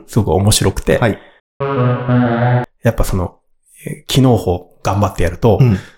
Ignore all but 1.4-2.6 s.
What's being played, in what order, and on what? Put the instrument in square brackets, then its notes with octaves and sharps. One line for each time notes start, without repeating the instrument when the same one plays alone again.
[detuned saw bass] C#3
B2
B2
A#2
B2